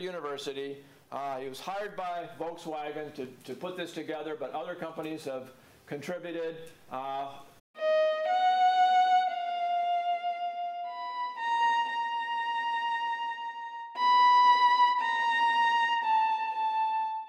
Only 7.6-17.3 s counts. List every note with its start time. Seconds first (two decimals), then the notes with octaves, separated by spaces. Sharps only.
7.77 D#5
8.29 F#5
9.33 F5
10.88 B5
11.39 A#5
11.91 A#5
13.98 B5
15.01 A#5
16.05 A5
16.56 A5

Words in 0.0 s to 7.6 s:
University. Uh, he was hired by Volkswagen to, to put this together, but other companies have contributed. Uh,